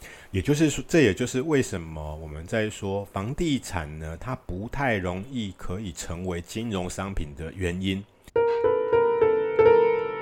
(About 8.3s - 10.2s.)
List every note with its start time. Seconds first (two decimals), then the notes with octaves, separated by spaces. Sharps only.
8.36 A#4
8.64 A4 B4
8.93 A#4
9.21 A4
9.59 A4
9.65 A#4